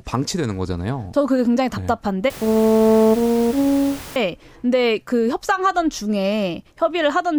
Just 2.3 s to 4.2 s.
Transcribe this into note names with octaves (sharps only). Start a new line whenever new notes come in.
A3
A#3
C#4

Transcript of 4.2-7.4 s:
네. 근데 그 협상하던 중에, 협의를 하던